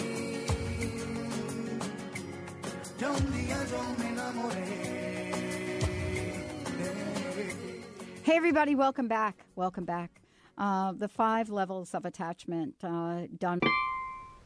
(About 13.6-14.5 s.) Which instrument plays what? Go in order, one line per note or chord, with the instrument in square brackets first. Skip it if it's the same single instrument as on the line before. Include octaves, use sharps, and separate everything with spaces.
[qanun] C6 D6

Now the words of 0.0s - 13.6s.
Hey, everybody, welcome back. Welcome back. Uh, the five levels of attachment. Uh, Don